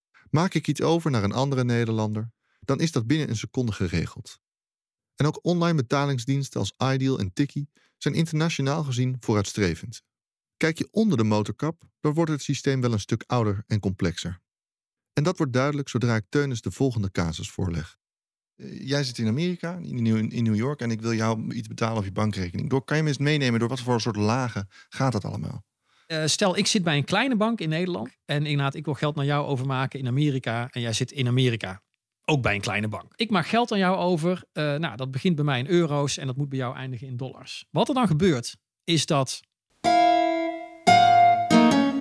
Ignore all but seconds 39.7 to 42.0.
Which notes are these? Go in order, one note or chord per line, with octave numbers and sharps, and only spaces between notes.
E4 F5
A2 F5 F#5
A3 A#3 D#4
C#4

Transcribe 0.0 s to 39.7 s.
Maak ik iets over naar een andere Nederlander, dan is dat binnen een seconde geregeld. En ook online betalingsdiensten als Ideal en Tiki zijn internationaal gezien vooruitstrevend. Kijk je onder de motorkap, dan wordt het systeem wel een stuk ouder en complexer. En dat wordt duidelijk zodra ik Teunis de volgende casus voorleg. Eh, jij zit in Amerika, in New York, en ik wil jou iets betalen op je bankrekening. Door, kan je me eens meenemen door wat voor soort lagen gaat dat allemaal? Uh, stel, ik zit bij een kleine bank in Nederland en inderdaad, ik wil geld naar jou overmaken in Amerika en jij zit in Amerika. Ook bij een kleine bank. Ik maak geld aan jou over. Uh, nou, dat begint bij mij in euro's en dat moet bij jou eindigen in dollars. Wat er dan gebeurt, is dat